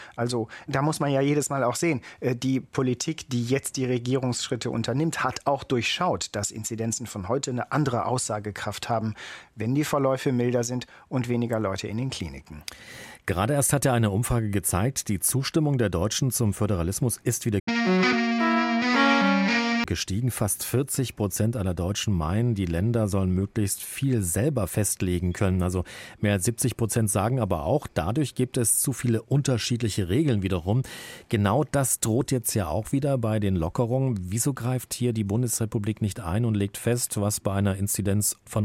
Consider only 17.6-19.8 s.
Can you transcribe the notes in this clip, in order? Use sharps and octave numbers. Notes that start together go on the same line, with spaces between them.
A#3
F#3 F#4
B3
A#3
E4
B3
A#3 C#4
G3
A#3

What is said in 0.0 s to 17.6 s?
Also da muss man ja jedes Mal auch sehen, äh, die Politik, die jetzt die Regierungsschritte unternimmt, hat auch durchschaut, dass Inzidenzen von heute eine andere Aussagekraft haben, wenn die Verläufe milder sind und weniger Leute in den Kliniken. Gerade erst hat ja eine Umfrage gezeigt, die Zustimmung der Deutschen zum Föderalismus ist wieder